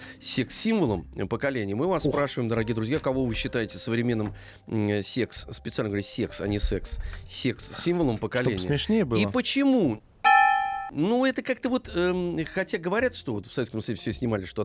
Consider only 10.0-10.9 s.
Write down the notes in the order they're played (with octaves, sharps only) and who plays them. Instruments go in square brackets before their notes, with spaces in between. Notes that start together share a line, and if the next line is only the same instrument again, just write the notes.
[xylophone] G5 G#5 E6 A6 G7